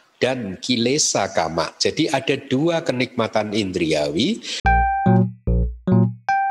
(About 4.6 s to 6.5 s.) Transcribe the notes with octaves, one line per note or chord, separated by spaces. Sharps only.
A#1 G5
A#2 F#3
A#1
A#2 F#3
G5